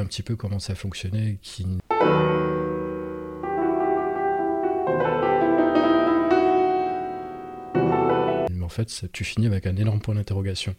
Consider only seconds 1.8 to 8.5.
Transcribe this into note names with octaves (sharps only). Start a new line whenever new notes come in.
A4
D#2 D#3 F#3 B4
G4
E4
F#4
G4
G4
G4
E4
F#4
E1 E2 D#3 C5
B4
A4
G4
E4
D#4
D#4
E4
E4
F#4
E2 C3 E3 G3 F#4
A4
B4
E5